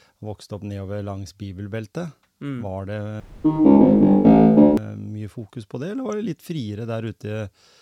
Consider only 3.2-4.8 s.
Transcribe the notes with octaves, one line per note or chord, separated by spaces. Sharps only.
D#3
C#2
G#1
G1
A1
D2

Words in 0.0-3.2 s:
vokste opp nedover langs bibelbeltet. Mm. Var det